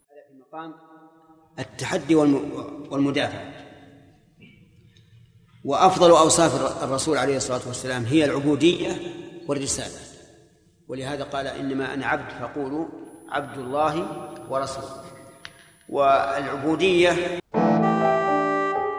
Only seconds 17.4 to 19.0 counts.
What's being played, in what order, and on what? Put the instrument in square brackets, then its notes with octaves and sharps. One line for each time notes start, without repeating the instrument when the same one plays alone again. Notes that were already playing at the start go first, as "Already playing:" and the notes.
[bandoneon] A#2 D3 [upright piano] E3 A3
[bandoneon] G4
[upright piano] E5 G5
D4
G#4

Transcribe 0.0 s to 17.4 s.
هذا في مقام التحدي والمدافع. وأفضل أوصاف الرسول عليه الصلاة والسلام هي العبودية والرسالة. ولهذا قال إنما أنا عبد فقولوا عبد الله ورسوله. والعبودية